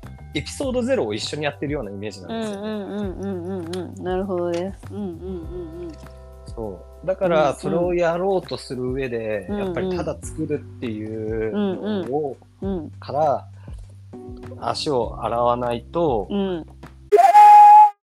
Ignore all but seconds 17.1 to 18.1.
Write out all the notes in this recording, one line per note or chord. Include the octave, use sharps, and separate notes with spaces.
G#4
F5
G5
F5
G#5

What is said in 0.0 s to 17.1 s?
エピソードゼロを一緒にやってるようなイメージうなんですよ。ね。んうんうんうんうんうん。なるほどです。うんうんうんそう。だかうんうん。らそれをやろうとする上で、うんうん。やっぱりただ作るっていうのを、うん。うん。から足を洗わないと、うん